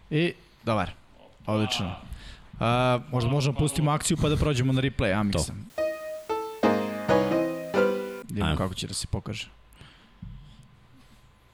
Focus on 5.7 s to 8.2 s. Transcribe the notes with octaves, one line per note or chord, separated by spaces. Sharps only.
D#5
A4
G#2 A#3 C4 G#4 C5 D#5
C2 D#4 B4 C#5 G#5
E3 C4 D#5
G3 B3 B4 C5 F6